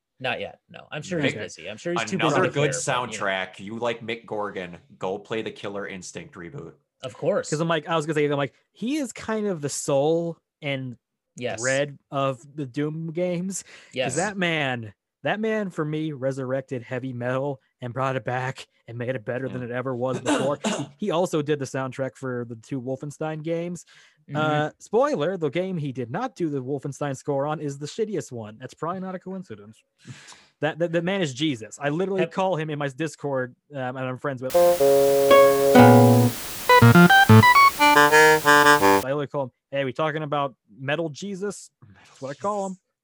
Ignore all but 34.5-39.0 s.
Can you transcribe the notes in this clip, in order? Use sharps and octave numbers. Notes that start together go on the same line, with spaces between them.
F3
C#3
C#5
A#2 B3
B4
A#2
F3
G5
A2
B5
C#6
D4
D3
D#3
D3
D3
G2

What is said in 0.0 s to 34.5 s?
Not yet. No, I'm sure he's busy. I'm sure he's too busy. Another to good care, but, you know, soundtrack. You, like Mick Gordon? Go play the Killer Instinct reboot. of course. Because I'm like, I was gonna say, I'm like, he is kind of the soul and yes. thread of the Doom games. Yes. Because that man, that man for me resurrected heavy metal and brought it back and made it better than it ever was before. he, also did the soundtrack for the two Wolfenstein games. Mhm. Uh, spoiler: the game he did not do the Wolfenstein score on is the shittiest one. That's probably not a coincidence. That that, that man is Jesus. I literally Have- call him in my Discord, um, and I'm friends with.